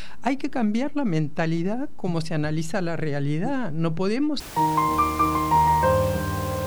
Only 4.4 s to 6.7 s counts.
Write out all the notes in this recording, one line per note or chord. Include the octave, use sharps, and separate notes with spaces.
D#3 A#5
C6
D#2
D6
D#3 D6
C6
D#2 A#5
A#5
G2 C5
G2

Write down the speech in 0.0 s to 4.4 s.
hay que cambiar la mentalidad como se analiza la realidad. No podemos